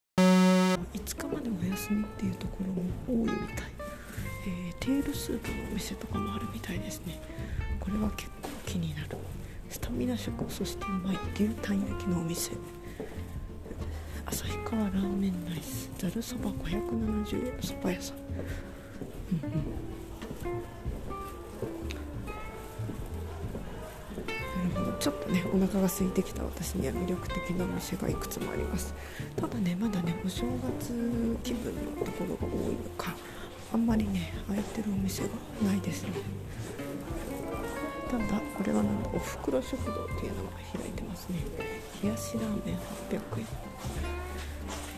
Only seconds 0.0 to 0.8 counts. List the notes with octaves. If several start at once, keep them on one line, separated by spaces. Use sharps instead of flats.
F#3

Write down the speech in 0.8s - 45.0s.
5日までお休みっていうとこ ろも多いみたい、えー、テールスープのお店とかもあるみたいですね。これは結構気になる。スタミナ食そしてうまい牛タン焼きのお店。旭川ラーメンライス。ざるそば570円。そば屋さん、うんうん。ちょっとねお腹が空いてきた私には魅力的なお店がいくつもあります。ただねまだねお正月気分のところが多いのかあんまりね空いてるお店がないですね。ただこれはなんだおふくろ食堂っていうのが開いてますね。冷やしラーメン 800円。